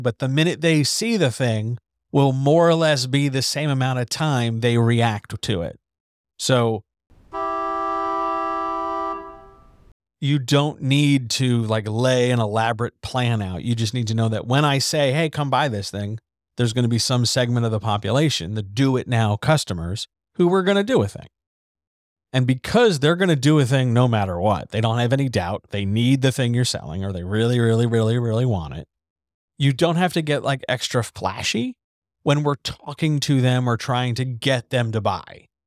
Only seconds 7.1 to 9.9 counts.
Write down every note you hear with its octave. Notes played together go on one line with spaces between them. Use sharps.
E4 G4